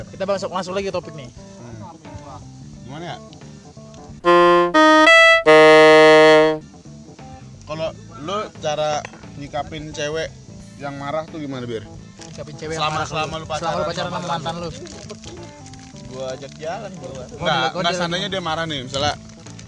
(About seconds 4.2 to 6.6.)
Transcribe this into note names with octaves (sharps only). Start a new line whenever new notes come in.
F3
D#4
E5
D#3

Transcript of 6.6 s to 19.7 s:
Kalau lu cara nyikapin cewek yang marah tuh gimana, Bir? Nyikapin cewek Selama- yang marah selama lu pacaran selama lu pacaran sama mantan lu. Gua ajak jalan gua Oh, Enggak, dia- oh, enggak dia seandainya dia marah nih, misalnya